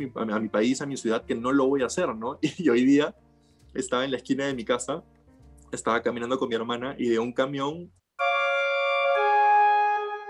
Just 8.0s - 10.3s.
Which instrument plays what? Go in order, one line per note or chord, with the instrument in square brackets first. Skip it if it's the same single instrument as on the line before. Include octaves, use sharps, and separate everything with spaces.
[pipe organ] C#5 F5 D6
G#4 G#5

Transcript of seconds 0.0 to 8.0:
mi, a mi país, a mi ciudad, que no lo voy a hacer, ¿no? Y hoy día estaba en la esquina de mi casa estaba caminando con mi hermana y de un camión